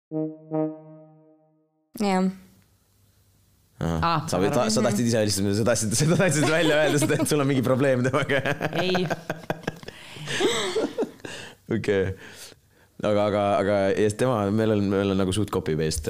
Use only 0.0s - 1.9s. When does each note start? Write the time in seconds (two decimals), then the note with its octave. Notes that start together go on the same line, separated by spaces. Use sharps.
0.12 D#3
0.52 D#3